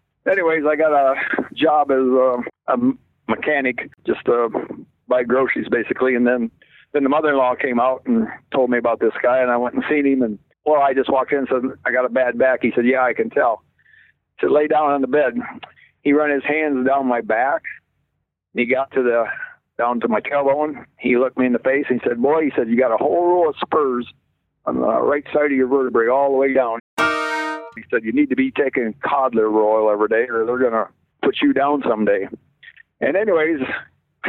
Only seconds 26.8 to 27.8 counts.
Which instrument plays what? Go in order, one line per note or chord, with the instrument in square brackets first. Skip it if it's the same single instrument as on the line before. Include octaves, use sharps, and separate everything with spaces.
[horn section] D#4 [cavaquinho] A#4 E5 [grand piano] D6 F6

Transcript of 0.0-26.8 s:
Anyways, I got a job as a, a mechanic, just to buy groceries basically, and then then the mother-in-law came out and told me about this guy, and I went and seen him, and well, I just walked in and said I got a bad back. He said, Yeah, I can tell. So lay down on the bed. He run his hands down my back. He got to the down to my tailbone. He looked me in the face and he said, Boy, he said, you got a whole row of spurs on the right side of your vertebrae all the way down.